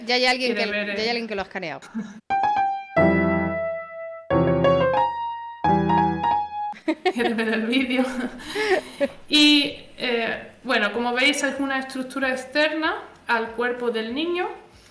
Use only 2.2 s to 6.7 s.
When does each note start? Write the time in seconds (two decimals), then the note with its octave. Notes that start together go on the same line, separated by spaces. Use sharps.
2.30 G5
2.43 G#5
2.56 G5
2.96 F2 E3 G3 E5
4.30 E2 C3 F3 C#5
4.47 C#5
4.64 C#5
4.80 C5
4.93 G#5
4.97 A#5
5.64 E2 E3 G3 G#5
5.89 A#5
5.98 G#5
6.23 A#5
6.31 G#5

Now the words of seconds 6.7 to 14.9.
quiere ver el vídeo. y eh, bueno, como veis, es una estructura externa al cuerpo del niño